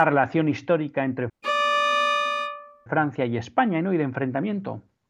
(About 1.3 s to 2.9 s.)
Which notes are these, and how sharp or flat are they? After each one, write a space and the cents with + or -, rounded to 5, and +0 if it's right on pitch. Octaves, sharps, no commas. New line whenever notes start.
D5 -10 D#6 -30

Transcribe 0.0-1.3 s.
relación histórica entre